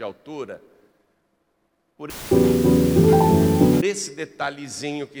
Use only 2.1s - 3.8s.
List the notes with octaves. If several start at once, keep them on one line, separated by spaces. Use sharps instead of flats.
E2 C#3 F#3 B3 G4
E2 C#3 F#3 B3
F#2 E3 A3 G4
A4
G5
A5
F#2 E3 A3
D3 F#3 B3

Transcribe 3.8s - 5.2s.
esse detalhezinho que